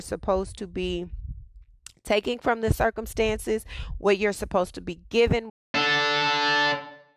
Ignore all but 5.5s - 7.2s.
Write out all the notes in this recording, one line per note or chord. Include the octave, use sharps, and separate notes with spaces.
D4 A4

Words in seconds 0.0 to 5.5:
supposed to be taking from the circumstances, what you're supposed to be given,